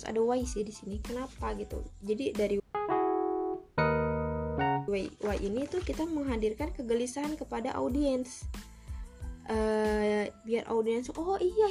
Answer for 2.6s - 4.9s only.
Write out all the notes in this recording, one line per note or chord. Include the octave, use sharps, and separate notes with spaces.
G#4
E4 F#4 G#4
D#2 A#4 B4 D#5 D#6 C#7
C#3 F#5 A#5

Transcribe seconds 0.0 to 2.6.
ada why sih di sini? Kenapa gitu? Jadi dari